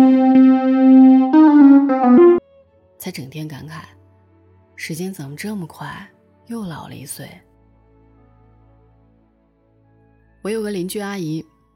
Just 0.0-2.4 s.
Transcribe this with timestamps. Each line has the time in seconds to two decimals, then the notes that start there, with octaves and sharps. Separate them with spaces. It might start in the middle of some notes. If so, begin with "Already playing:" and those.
Already playing: C4
0.35 C4
1.33 D#4
1.48 D4
1.61 C#4
1.89 C4
2.03 B3
2.17 F4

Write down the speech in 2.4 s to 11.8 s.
才整天感慨：时间怎么这么快，又老了一岁。我有个邻居阿姨，